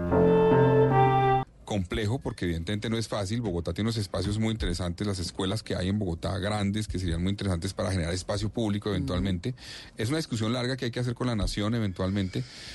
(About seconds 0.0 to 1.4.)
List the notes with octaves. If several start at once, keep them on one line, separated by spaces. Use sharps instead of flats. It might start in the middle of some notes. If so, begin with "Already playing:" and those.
Already playing: F2
F1 A4
C3
C3 G4